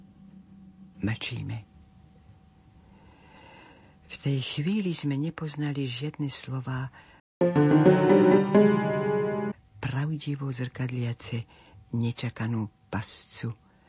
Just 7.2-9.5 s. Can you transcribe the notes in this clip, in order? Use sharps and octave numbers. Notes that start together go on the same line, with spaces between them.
F3
D3
D#3
F#3
G3
G3
G#3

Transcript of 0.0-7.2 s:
Mlčíme. V tej chvíli sme nepoznali žiadne slova